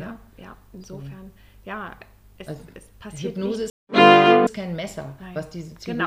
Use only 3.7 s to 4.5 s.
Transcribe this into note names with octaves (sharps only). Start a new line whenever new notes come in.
D3 G3 B3 F4